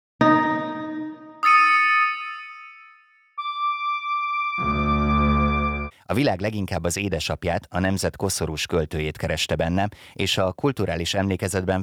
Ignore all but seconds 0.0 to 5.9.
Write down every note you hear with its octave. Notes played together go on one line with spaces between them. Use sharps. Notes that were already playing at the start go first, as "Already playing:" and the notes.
D#4
D#6 E6 A6 C#7 D#7
D6
D2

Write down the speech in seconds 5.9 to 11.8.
A világ leginkább az édesapját, a nemzet koszorús költőjét kereste benne, és a kulturális emlékezetben